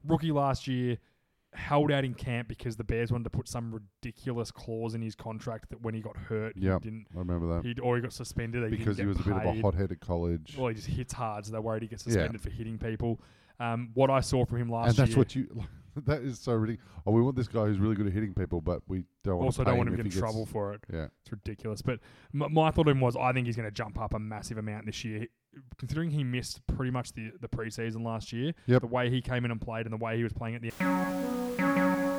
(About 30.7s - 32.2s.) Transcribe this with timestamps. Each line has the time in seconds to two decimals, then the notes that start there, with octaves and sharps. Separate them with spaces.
30.80 F#3 C#4
31.20 B3
31.59 F#3 C#4
31.76 F#3
31.98 C#4